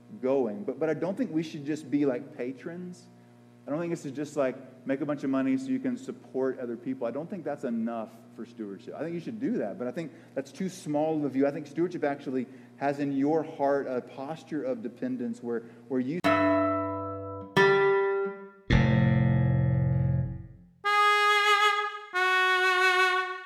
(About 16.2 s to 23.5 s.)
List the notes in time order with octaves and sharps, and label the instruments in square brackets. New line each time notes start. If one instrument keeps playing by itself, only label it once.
[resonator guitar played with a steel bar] G2 E5
G3
[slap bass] F1 A2
[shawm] G#4
F#4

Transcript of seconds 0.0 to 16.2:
going. But, but I don't think we should just be like patrons. I don't think is just like make a bunch of money so you can support other people. I don't think that's enough for stewardship. I think you should do that, but I think that's too small of a view. I think stewardship actually has in your heart a posture of dependence where, where you